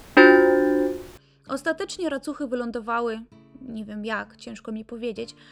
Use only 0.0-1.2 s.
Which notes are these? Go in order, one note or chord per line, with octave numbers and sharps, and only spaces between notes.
D4 F4 F#4 C5 G6 A6